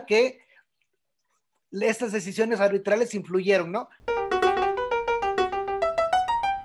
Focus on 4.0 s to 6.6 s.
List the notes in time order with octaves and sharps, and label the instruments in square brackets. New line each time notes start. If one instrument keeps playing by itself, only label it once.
[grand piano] A#4
G4
F#4
F#4
G4
F#4
G4
B4
A#4
A#4
G4
F#4
G4
G4
E5
E5
F#5
A#5
G5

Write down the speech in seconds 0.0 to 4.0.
que estas decisiones arbitrales influyeron, ¿no?